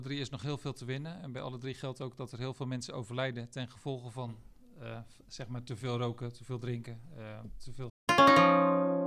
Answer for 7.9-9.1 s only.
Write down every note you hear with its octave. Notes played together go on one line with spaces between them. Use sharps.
F4
C#4
D#4
F3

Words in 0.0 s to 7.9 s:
drie is nog heel veel te winnen. En bij alle drie geldt ook dat er heel veel mensen overlijden ten gevolge van uh, zeg maar te veel roken, te veel drinken, uh, te veel